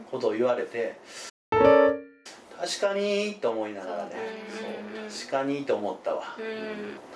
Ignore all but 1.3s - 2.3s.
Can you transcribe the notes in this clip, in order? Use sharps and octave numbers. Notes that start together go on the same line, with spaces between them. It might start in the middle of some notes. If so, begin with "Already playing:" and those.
C#4 A4 A#4 D5